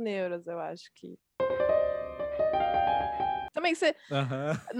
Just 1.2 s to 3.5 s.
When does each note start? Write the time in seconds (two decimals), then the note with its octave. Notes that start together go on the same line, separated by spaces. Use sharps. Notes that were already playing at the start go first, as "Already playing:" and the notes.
1.40 C5
1.50 C5
1.60 D5
1.69 D#5
2.19 D5
2.39 D#5
2.53 G5
2.60 F5
2.74 G5
2.87 G#5
3.01 G#5
3.20 G5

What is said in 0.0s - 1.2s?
neuras, eu acho que.